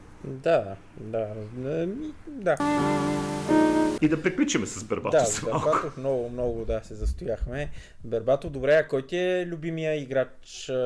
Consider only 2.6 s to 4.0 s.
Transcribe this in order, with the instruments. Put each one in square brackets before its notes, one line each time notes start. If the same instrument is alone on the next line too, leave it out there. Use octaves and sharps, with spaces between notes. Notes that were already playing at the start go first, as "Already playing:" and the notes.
Already playing: [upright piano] F2 D3 G3 [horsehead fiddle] D4
[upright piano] F2 D3 G3
[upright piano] A#2 F3 G#3 D4 [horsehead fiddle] D#4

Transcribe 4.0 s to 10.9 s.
И да приключиме с Бербатов Да, малко. Бербатов много, много да се застояхме. Бербатов, добре, а кой ти е любимия играч